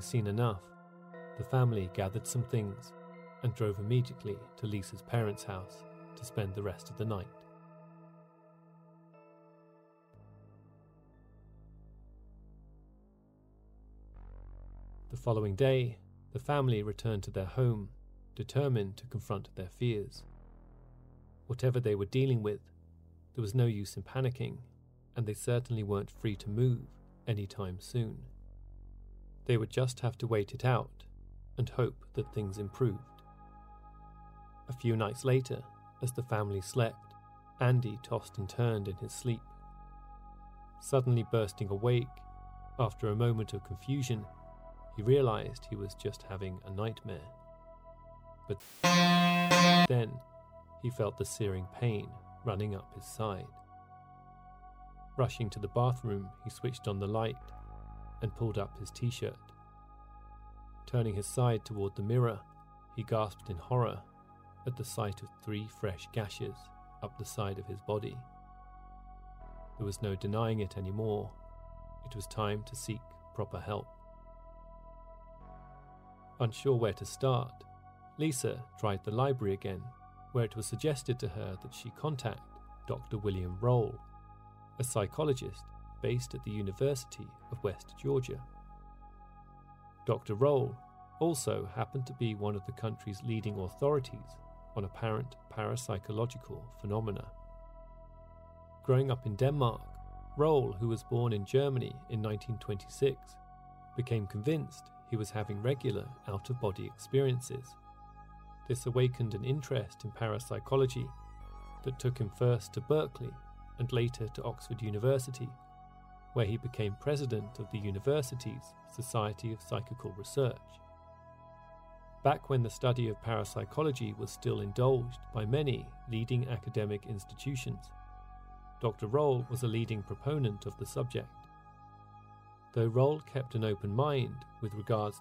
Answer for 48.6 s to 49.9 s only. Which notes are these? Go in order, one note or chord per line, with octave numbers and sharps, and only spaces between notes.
F3
F3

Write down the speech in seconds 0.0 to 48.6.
seen enough, the family gathered some things and drove immediately to Lisa's parents' house to spend the rest of the night. The following day, the family returned to their home, determined to confront their fears. Whatever they were dealing with, there was no use in panicking, and they certainly weren't free to move any time soon. They would just have to wait it out and hope that things improved. A few nights later, as the family slept, Andy tossed and turned in his sleep. Suddenly bursting awake, after a moment of confusion, he realized he was just having a nightmare. But